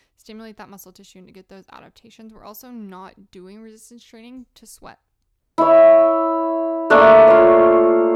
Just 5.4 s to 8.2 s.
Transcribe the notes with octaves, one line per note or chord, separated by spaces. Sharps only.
E4 C#5
A3 A#3 D4
F4 C#5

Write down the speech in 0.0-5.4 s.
stimulate that muscle tissue and to get those adaptations. We're also not doing resistance training to sweat.